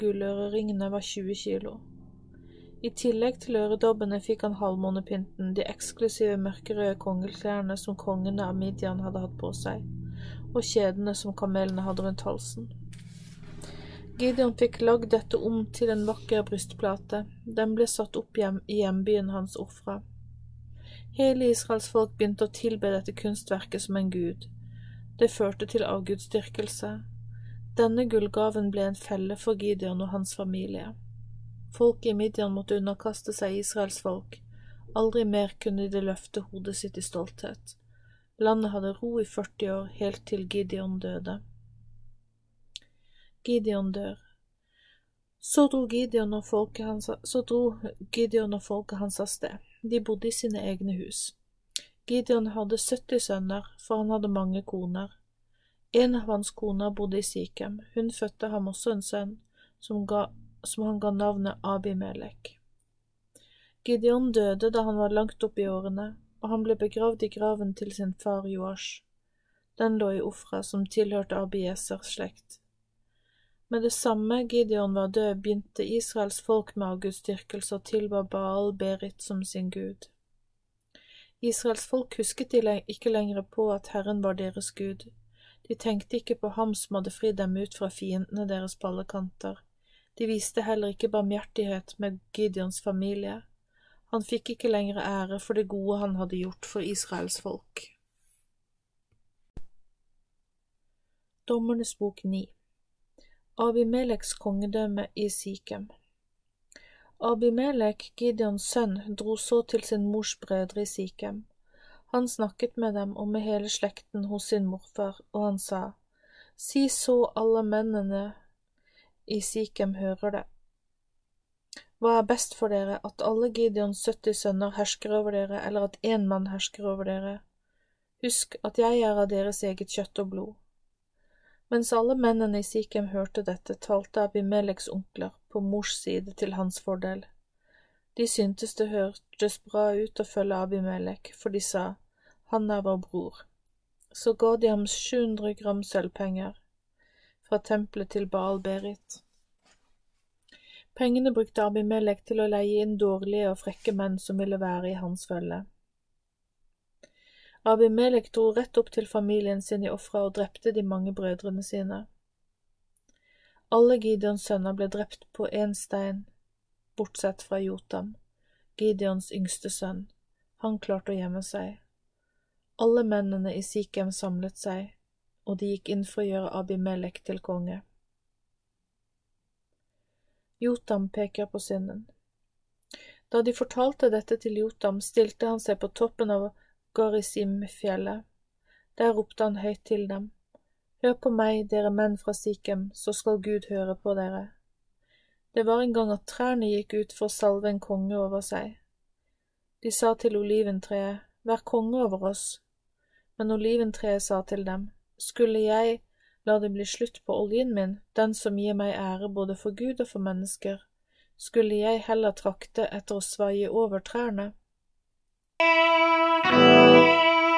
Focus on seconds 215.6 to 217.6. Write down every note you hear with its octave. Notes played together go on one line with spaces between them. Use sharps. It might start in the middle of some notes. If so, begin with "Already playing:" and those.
Already playing: E4
F#4
A2 E3 G3 B3 E4